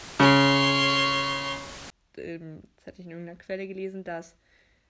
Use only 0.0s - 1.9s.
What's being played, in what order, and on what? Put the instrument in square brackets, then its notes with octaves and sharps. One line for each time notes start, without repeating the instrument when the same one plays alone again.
[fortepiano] C#3 [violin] C#5 C6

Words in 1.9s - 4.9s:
ähm, das hatte ich in irgendeiner Quelle gelesen, dass